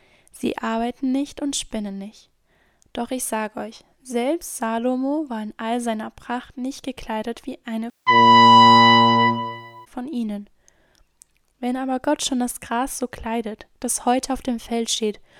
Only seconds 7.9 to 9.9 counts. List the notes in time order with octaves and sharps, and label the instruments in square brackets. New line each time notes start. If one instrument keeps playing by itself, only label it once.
[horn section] A#2 B5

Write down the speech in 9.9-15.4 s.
von ihnen. Wenn aber Gott schon das Gras so kleidet, das heute auf dem Feld steht